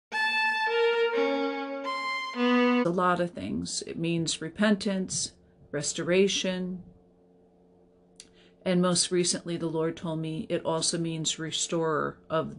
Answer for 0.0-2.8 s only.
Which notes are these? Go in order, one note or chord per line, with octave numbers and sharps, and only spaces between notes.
A5
A#4
C#4
C6
B3